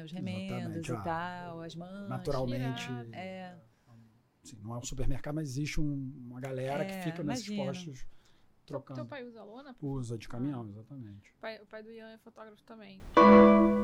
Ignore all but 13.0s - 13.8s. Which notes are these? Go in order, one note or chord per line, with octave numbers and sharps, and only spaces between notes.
G#3 E4 B4 D5 C#6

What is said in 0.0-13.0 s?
Os remendos Exatamente, e ah, tal, as manchas. Naturalmente. É. Assim, não é um supermercado, mas existe um- uma galera É, que fica nesses imagina. postos trocando. Teu pai usa lona? Usa de caminhão, exatamente. O pai, o pai do Ian é fotógrafo também.